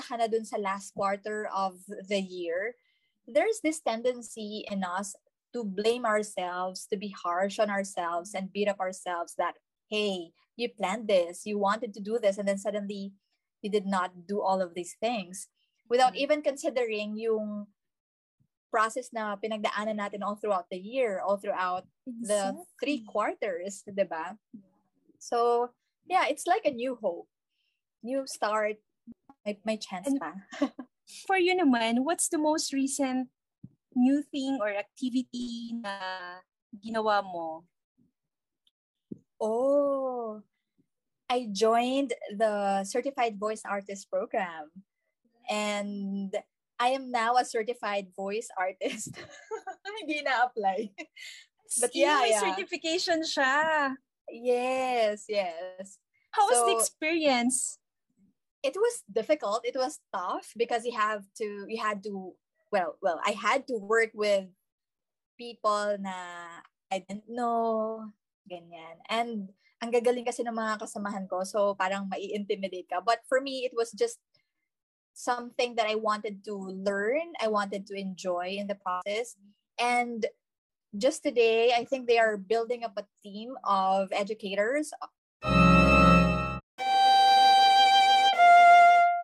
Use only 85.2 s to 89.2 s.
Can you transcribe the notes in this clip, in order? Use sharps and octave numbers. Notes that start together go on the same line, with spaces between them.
C2 F3 C#4 D#5 E6
G5
F5